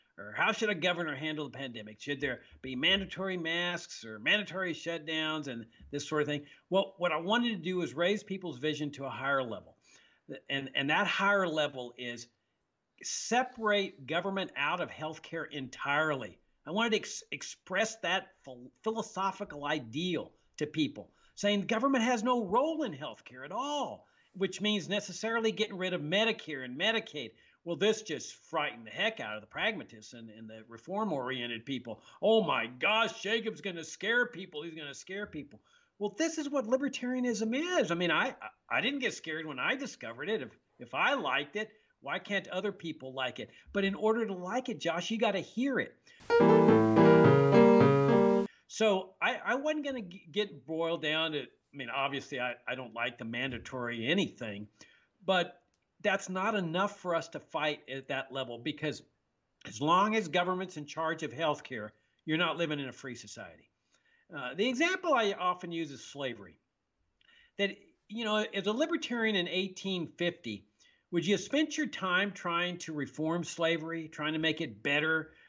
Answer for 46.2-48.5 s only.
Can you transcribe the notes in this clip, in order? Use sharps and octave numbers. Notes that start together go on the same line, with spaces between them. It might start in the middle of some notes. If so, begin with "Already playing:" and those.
A#4
E3 G3 A#3
A4
A2 A4
E3 G3 A#3
A#4
C#3
G3 A#3
C#3
G3 A#3